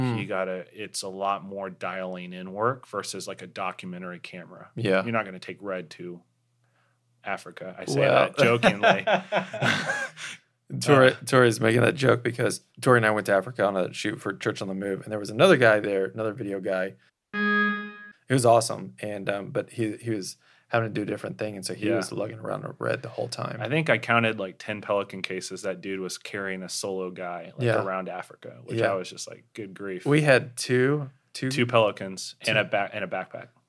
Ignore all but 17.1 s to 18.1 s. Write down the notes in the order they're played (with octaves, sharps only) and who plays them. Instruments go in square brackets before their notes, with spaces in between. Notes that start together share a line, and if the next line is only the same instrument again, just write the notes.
[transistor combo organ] G#3 G#4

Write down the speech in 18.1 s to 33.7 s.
He was awesome, and um, but he he was having to do a different thing, and so he Yeah. was lugging around a red the whole time. I think I counted like 10 Pelican cases that dude was carrying a solo guy like Yeah. around Africa, which Yeah. I was just like, good grief. we had two, two, two Pelicans and a back and a backpack.